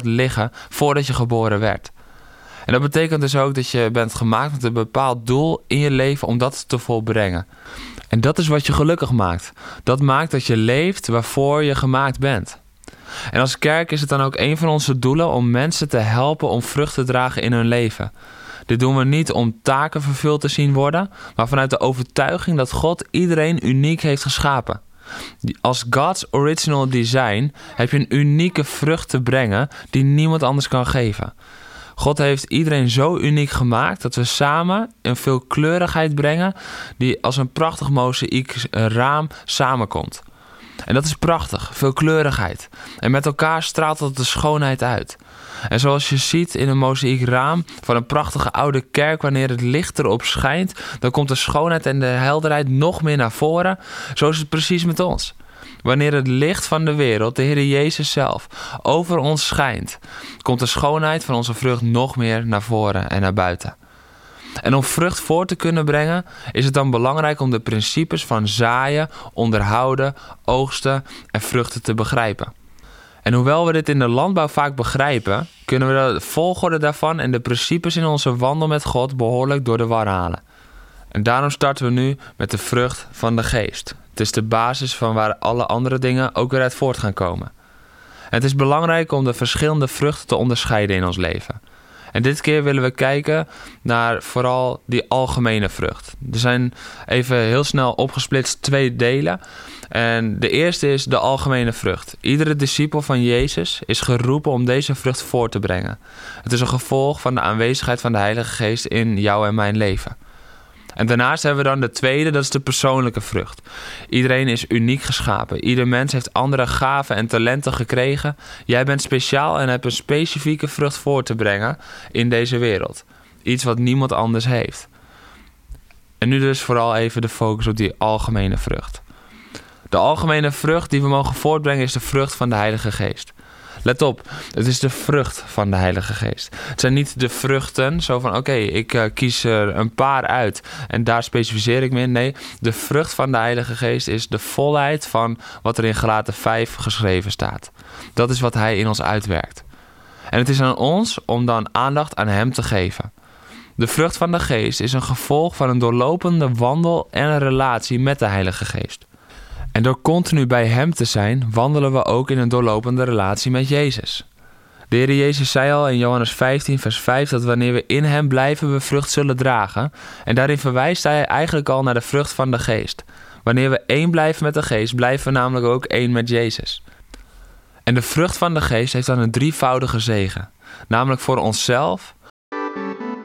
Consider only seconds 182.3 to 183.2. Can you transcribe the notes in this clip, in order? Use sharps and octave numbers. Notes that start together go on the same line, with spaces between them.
D4 G4 A4 B4
G3 C#4 A4
A3 B3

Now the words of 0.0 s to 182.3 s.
liggen voordat je geboren werd. En dat betekent dus ook dat je bent gemaakt met een bepaald doel in je leven om dat te volbrengen. En dat is wat je gelukkig maakt. Dat maakt dat je leeft waarvoor je gemaakt bent. En als kerk is het dan ook een van onze doelen om mensen te helpen om vrucht te dragen in hun leven. Dit doen we niet om taken vervuld te zien worden, maar vanuit de overtuiging dat God iedereen uniek heeft geschapen. Als God's original design heb je een unieke vrucht te brengen die niemand anders kan geven. God heeft iedereen zo uniek gemaakt dat we samen een veelkleurigheid brengen die als een prachtig mozaïek raam samenkomt. En dat is prachtig, veelkleurigheid. En met elkaar straalt dat de schoonheid uit. En zoals je ziet in een mozaïek raam van een prachtige oude kerk, wanneer het licht erop schijnt, dan komt de schoonheid en de helderheid nog meer naar voren. Zo is het precies met ons. Wanneer het licht van de wereld, de Heer Jezus zelf, over ons schijnt, komt de schoonheid van onze vrucht nog meer naar voren en naar buiten. En om vrucht voor te kunnen brengen, is het dan belangrijk om de principes van zaaien, onderhouden, oogsten en vruchten te begrijpen. En hoewel we dit in de landbouw vaak begrijpen, kunnen we de volgorde daarvan en de principes in onze wandel met God behoorlijk door de war halen. En daarom starten we nu met de vrucht van de geest. Het is de basis van waar alle andere dingen ook weer uit voort gaan komen. het is belangrijk om de verschillende vruchten te onderscheiden in ons leven. En dit keer willen we kijken naar vooral die algemene vrucht. Er zijn even heel snel opgesplitst twee delen. En de eerste is de algemene vrucht. Iedere discipel van Jezus is geroepen om deze vrucht voor te brengen. Het is een gevolg van de aanwezigheid van de Heilige Geest in jou en mijn leven. En daarnaast hebben we dan de tweede, dat is de persoonlijke vrucht. Iedereen is uniek geschapen. Ieder mens heeft andere gaven en talenten gekregen. Jij bent speciaal en hebt een specifieke vrucht voor te brengen in deze wereld. Iets wat niemand anders heeft. En nu dus vooral even de focus op die algemene vrucht. De algemene vrucht die we mogen voortbrengen is de vrucht van de Heilige Geest. Let op, het is de vrucht van de Heilige Geest. Het zijn niet de vruchten, zo van oké, ik uh, kies er een paar uit en daar specificeer ik me in. Nee, de vrucht van de Heilige Geest is de volheid van wat er in Galaten 5 geschreven staat. Dat is wat Hij in ons uitwerkt. En het is aan ons om dan aandacht aan Hem te geven. De vrucht van de Geest is een gevolg van een doorlopende wandel en een relatie met de Heilige Geest. En door continu bij Hem te zijn, wandelen we ook in een doorlopende relatie met Jezus. De Heer Jezus zei al in Johannes 15, vers 5 dat wanneer we in Hem blijven, we vrucht zullen dragen. En daarin verwijst Hij eigenlijk al naar de vrucht van de Geest. Wanneer we één blijven met de Geest, blijven we namelijk ook één met Jezus. En de vrucht van de Geest heeft dan een drievoudige zegen, namelijk voor onszelf,